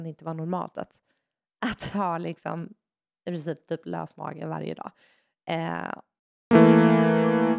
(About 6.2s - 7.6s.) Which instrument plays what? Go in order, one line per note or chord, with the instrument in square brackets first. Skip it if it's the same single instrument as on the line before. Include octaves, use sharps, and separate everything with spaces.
[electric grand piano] E3 A3 A#3